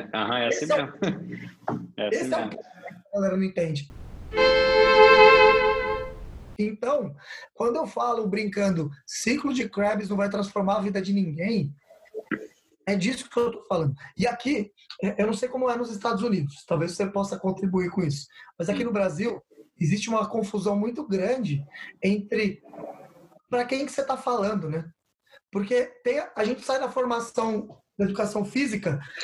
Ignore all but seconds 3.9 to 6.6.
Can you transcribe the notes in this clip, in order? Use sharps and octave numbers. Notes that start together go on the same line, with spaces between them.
A4 C5